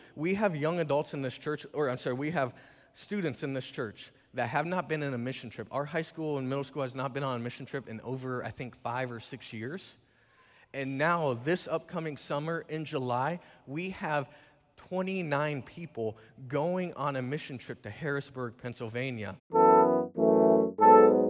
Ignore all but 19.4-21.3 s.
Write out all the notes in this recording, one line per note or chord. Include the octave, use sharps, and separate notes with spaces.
F#2 E3 B3 A4
F#2 E3 A3
G#2 F#3 B3 A4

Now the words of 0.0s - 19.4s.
We have young adults in this church, or I'm sorry, we have students in this church that have not been in a mission trip. Our high school and middle school has not been on a mission trip in over, I think, five or six years. And now, this upcoming summer in July, we have 29 people going on a mission trip to Harrisburg, Pennsylvania.